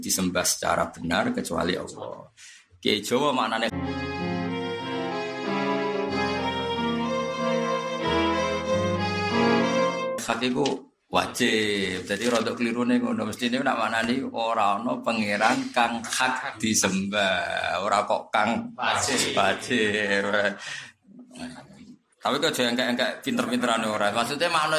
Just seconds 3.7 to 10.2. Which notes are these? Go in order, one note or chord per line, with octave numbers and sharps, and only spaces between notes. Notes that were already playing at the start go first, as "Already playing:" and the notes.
Already playing: F2 C#3 F3 C4
G#4
G#2 F3 C4
A#4
C3 F3 C4 E4
G#4
C#3 G3 C#4 E4
F2 C3 G3 C4 G#4
A#4
C3 E3 A#3
C5
E3 A#3 E4
E2 E3 G#3 E4 A#4
C5
G2 F3 G#3 C5
G#4
C3 F3 A#3 C#4 E4
C5